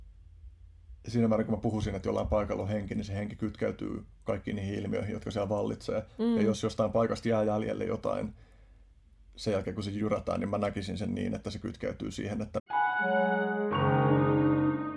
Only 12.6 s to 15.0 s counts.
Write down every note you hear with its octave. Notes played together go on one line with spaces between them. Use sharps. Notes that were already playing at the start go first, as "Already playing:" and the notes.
F#5 G#5 B5
F#3 G#3
F#1 D#3 D#4 C#6 F7
D4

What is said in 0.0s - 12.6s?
siinä määrin, kun mä puhuisin, että jollain paikalla on henki, niin se henki kytkeytyy kaikkiin niihin ilmiöihin, jotka siellä vallitsee. Mm. Ja jos jostain paikasta jää jäljelle jotain, sen jälkeen kun se jyrätään, niin mä näkisin sen niin, että se kytkeytyy siihen, että